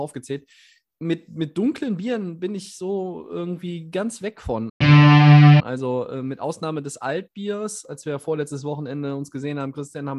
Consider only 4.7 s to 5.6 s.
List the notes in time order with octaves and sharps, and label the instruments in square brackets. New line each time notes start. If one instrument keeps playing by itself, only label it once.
[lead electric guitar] D3